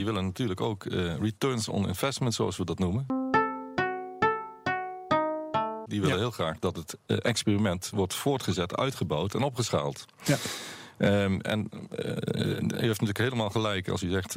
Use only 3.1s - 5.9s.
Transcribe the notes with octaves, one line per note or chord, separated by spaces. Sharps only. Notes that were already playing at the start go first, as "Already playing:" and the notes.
Already playing: C4
A4
F#4
A4
F#4
D#4
A3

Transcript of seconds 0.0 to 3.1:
die willen natuurlijk ook returns on investment, zoals we dat noemen.